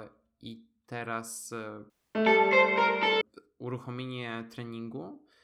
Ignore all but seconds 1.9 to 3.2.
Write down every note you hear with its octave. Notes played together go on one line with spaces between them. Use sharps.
A3
G3 A4
C5
A#4
A4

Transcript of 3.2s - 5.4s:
uruchomienie treningu